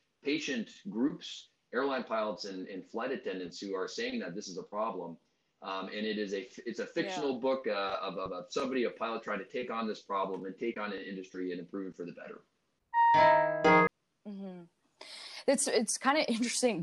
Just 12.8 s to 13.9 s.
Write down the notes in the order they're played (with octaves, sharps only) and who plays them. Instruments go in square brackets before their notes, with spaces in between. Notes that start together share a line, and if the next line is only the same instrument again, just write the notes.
[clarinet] A#5
[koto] D#3 E4
[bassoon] D#3 [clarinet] F3 [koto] G#4